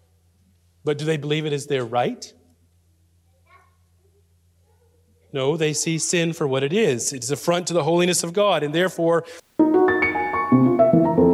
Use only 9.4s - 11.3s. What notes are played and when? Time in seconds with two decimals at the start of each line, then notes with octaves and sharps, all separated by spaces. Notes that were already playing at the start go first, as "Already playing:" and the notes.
9.59 D#4
9.74 F#4
9.88 A6
10.02 C#7
10.15 G#5
10.33 C#6
10.52 C3
10.65 F4
10.79 E5
10.93 E3
11.05 A#5
11.17 F2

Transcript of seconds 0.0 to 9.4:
But do they believe it is their right? No, they see sin for what it is. It is affront to the holiness of God, and therefore